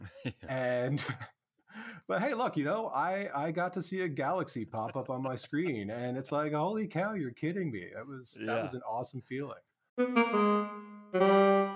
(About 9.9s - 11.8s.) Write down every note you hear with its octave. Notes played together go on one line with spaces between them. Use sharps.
B3
A#3
G#3
F#3
G3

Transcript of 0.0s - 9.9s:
yeah. and. But hey, look, you know, I I got to see a galaxy pop up on my screen, and it's like, holy cow, you're kidding me! That was that yeah. was an awesome feeling.